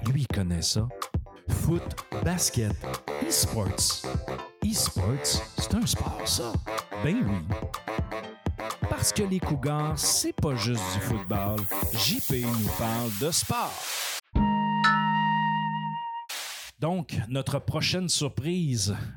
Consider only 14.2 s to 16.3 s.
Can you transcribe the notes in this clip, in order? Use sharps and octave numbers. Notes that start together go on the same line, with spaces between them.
D#3 G#3 A#5
E6 F#6 A6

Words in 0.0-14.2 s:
Lui, il connaît ça. Foot, basket, e-sports. E-sports, c'est un sport, ça. Ben oui. Parce que les Cougars, c'est pas juste du football. JP nous parle de sport.